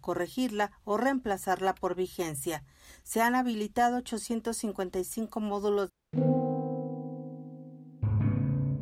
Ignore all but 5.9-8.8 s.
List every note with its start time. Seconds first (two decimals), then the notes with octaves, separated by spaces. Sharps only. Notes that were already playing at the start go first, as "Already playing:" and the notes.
6.13 D#3 B3 C4
8.02 G#2
8.20 C#3 A3 B3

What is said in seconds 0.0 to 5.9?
corregirla o reemplazarla por vigencia. Se han habilitado 855 módulos